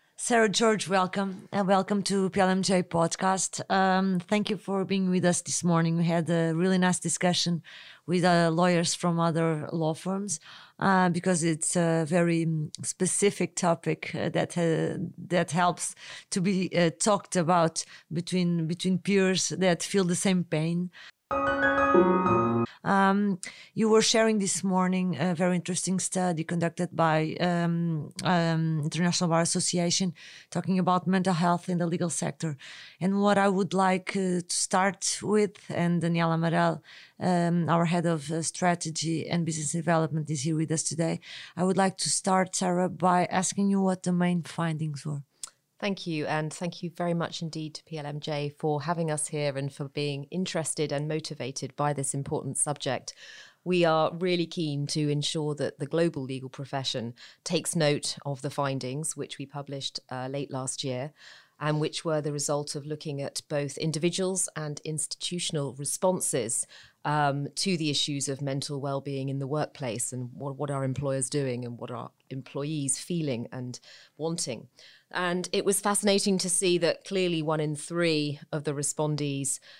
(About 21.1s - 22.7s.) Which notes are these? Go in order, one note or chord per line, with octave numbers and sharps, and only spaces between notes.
C#4 D#6
F#6
C#4 G#6
D#6
F#3
A#2 D#6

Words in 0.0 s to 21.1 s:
Sarah George, welcome and welcome to PLMJ podcast. Um, thank you for being with us this morning. We had a really nice discussion with uh, lawyers from other law firms uh, because it's a very specific topic uh, that uh, that helps to be uh, talked about between between peers that feel the same pain.